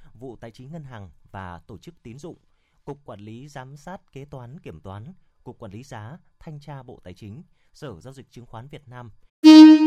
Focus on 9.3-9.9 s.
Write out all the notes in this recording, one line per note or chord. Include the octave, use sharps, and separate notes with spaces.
D#4